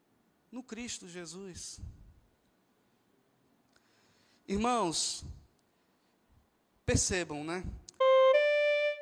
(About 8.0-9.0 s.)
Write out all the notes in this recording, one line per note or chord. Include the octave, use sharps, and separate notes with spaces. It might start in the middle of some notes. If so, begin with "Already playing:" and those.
Already playing: C5
D5